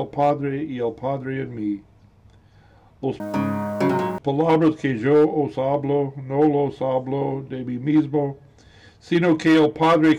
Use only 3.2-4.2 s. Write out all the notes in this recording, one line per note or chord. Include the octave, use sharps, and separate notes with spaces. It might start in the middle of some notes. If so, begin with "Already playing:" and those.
Already playing: G#2 D#4
G#2 C#3
C#3 F#3
C3
A#2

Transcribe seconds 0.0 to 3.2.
el Padre y el Padre en mí? Las